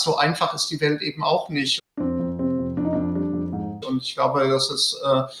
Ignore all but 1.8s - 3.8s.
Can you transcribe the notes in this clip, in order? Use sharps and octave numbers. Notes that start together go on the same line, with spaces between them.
D4
F2 C4
F2
C3 C4
F2
F2 D4
D#4
F2 D4
G3 D4
F2
G#2